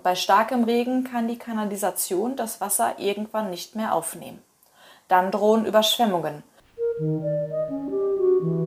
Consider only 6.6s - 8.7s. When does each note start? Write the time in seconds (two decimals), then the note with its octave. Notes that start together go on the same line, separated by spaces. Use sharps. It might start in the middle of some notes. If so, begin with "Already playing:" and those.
6.78 A#4
6.98 D#3
7.22 D5
7.51 D#5
7.69 C#4
7.90 G4
8.18 F#4
8.42 E3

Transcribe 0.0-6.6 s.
bei starkem Regen kann die Kanalisation das Wasser irgendwann nicht mehr aufnehmen. Dann drohen Überschwemmungen.